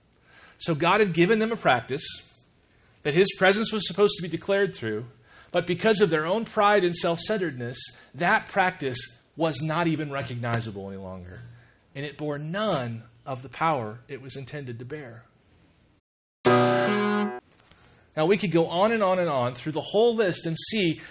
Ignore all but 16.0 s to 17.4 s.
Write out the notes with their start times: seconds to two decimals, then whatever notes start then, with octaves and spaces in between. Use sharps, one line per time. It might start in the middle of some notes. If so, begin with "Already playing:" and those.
16.46 B2 B3 D5 D#6
16.87 G#3